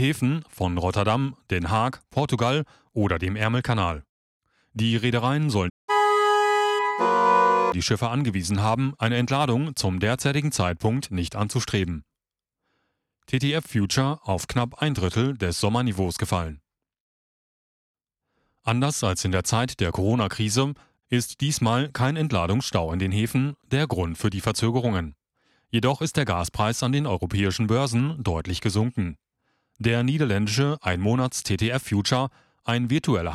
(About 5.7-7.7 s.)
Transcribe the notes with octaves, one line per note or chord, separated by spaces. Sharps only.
G#4 G#5 B5
F#3 A#3 F4 B4